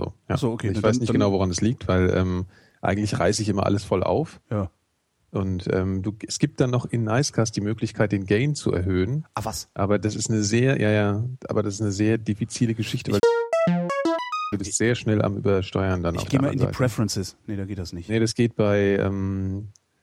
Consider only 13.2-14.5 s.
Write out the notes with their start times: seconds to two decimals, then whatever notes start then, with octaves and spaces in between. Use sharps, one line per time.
13.23 A#4
13.53 E5
13.67 F3
13.90 C#5
14.05 E4
14.19 B5
14.32 D#6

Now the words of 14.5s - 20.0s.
Ich- du bist sehr schnell am Übersteuern dann Ich gehe mal in die Seite. Preferences. Nee, da geht das nicht. Nee, das geht bei ähm,